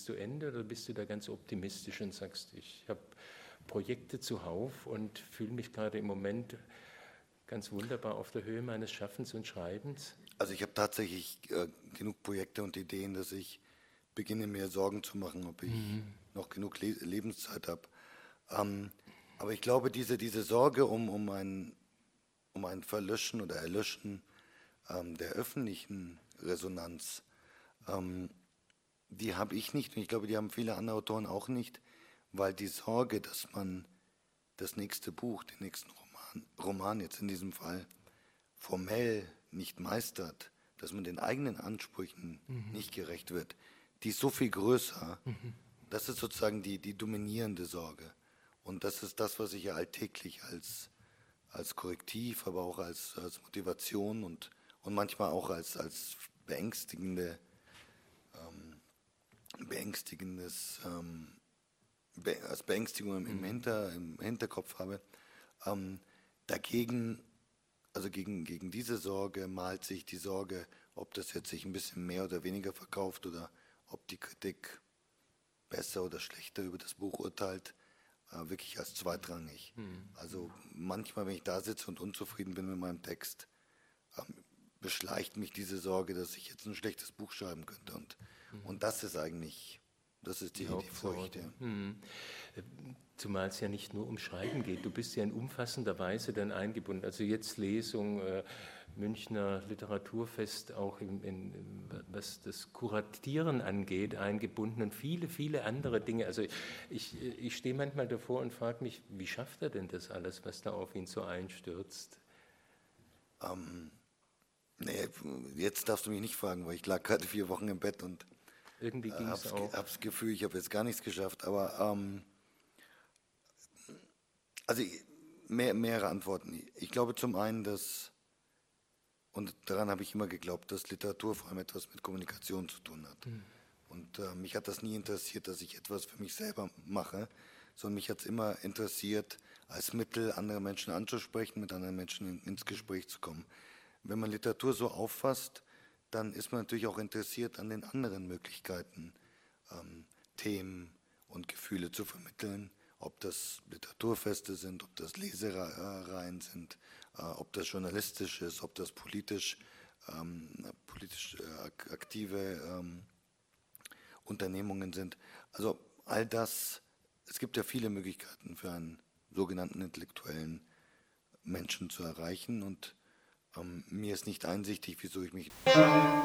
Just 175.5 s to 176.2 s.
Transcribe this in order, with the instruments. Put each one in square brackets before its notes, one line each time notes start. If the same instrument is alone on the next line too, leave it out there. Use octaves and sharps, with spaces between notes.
[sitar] C4
D#3
D3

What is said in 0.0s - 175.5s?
zu Ende? Oder bist du da ganz optimistisch und sagst, ich habe Projekte zuhauf und fühle mich gerade im Moment ganz wunderbar auf der Höhe meines Schaffens und Schreibens? Also ich habe tatsächlich äh, genug Projekte und Ideen, dass ich beginne mir Sorgen zu machen, ob ich mhm. noch genug Le Lebenszeit habe. Ähm, aber ich glaube, diese, diese Sorge um, um, ein, um ein Verlöschen oder Erlöschen ähm, der öffentlichen Resonanz, ähm, die habe ich nicht und ich glaube, die haben viele andere Autoren auch nicht, weil die Sorge, dass man das nächste Buch, den nächsten Roman, Roman jetzt in diesem Fall, formell nicht meistert, dass man den eigenen Ansprüchen mhm. nicht gerecht wird, die ist so viel größer. Mhm. Das ist sozusagen die, die dominierende Sorge. Und das ist das, was ich ja alltäglich als, als Korrektiv, aber auch als, als Motivation und und manchmal auch als, als beängstigende, ähm, beängstigendes, ähm, be als Beängstigung im, im, mhm. Hinter, im Hinterkopf habe. Ähm, dagegen, also gegen, gegen diese Sorge malt sich die Sorge ob das jetzt sich ein bisschen mehr oder weniger verkauft oder ob die Kritik besser oder schlechter über das Buch urteilt, äh, wirklich als zweitrangig. Mhm. Also manchmal, wenn ich da sitze und unzufrieden bin mit meinem Text, ähm, beschleicht mich diese Sorge, dass ich jetzt ein schlechtes Buch schreiben könnte. Und, mhm. und das ist eigentlich das ist die, die, die Furcht. Ja. Hm. Zumal es ja nicht nur um Schreiben geht. Du bist ja in umfassender Weise dann eingebunden. Also jetzt Lesung, äh, Münchner Literaturfest auch in, in, was das Kuratieren angeht, eingebunden und viele, viele andere Dinge. Also ich, ich stehe manchmal davor und frage mich, wie schafft er denn das alles, was da auf ihn so einstürzt? Ähm, nee, jetzt darfst du mich nicht fragen, weil ich lag gerade vier Wochen im Bett und irgendwie ging es auch. Das Gefühl, ich habe jetzt gar nichts geschafft, aber ähm, also mehr, mehrere Antworten. Ich glaube zum einen, dass, und daran habe ich immer geglaubt, dass Literatur vor allem etwas mit Kommunikation zu tun hat. Mhm. Und äh, mich hat das nie interessiert, dass ich etwas für mich selber mache, sondern mich hat es immer interessiert, als Mittel andere Menschen anzusprechen, mit anderen Menschen in, ins Gespräch zu kommen. Wenn man Literatur so auffasst, dann ist man natürlich auch interessiert an den anderen Möglichkeiten, ähm, Themen und Gefühle zu vermitteln, ob das Literaturfeste sind, ob das Lesereien sind, äh, ob das journalistisch ist, ob das politisch, ähm, politisch äh, aktive ähm, Unternehmungen sind. Also all das, es gibt ja viele Möglichkeiten für einen sogenannten intellektuellen Menschen zu erreichen und ähm, mir ist nicht einsichtig, wieso ich mich